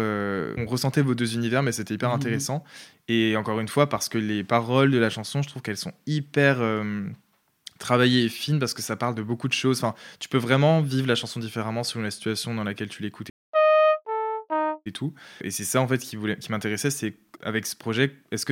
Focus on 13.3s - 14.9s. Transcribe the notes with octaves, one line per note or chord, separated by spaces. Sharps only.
D#5
A4
D#4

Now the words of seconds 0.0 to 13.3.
euh, On ressentait vos deux univers, mais c'était hyper Mhm. intéressant. Et encore une fois, parce que les paroles de la chanson, je trouve qu'elles sont hyper. euh, travaillées et fines parce que ça parle de beaucoup de choses. Enfin, tu peux vraiment vivre la chanson différemment selon la situation dans laquelle tu l'écoutes